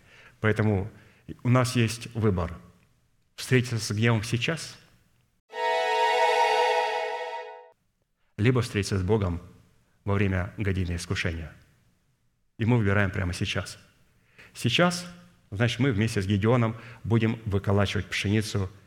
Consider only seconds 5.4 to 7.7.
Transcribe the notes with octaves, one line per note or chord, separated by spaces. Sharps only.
A4 B4 E5 F#5 G#5 A#5